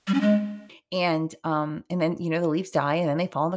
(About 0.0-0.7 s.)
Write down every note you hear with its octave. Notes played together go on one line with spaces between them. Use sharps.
G3
C#4
G#3